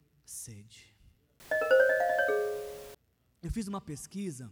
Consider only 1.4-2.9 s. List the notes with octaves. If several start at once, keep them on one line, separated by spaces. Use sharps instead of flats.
D#5
A#4
C5
C#5
D#5
F5
D#5
C#5
G#4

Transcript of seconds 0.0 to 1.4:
sede.